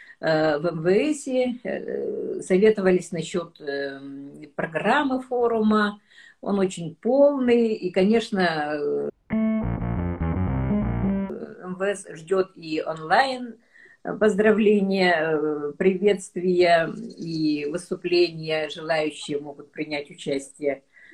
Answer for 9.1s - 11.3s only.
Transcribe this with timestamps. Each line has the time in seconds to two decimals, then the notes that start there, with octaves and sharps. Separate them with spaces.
9.32 A3
9.63 A#1
9.80 A#1
9.96 F2
10.20 E2
10.36 F#2
10.47 C2
10.70 G#3
10.82 A#1
11.03 G3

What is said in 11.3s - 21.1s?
МВС ждет и онлайн поздравления, э, приветствия и выступления, желающие могут принять участие.